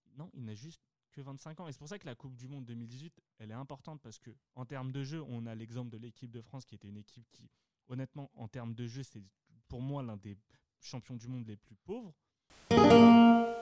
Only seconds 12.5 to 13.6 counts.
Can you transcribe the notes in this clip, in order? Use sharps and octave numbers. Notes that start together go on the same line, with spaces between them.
A#3
G#4
D4
A#3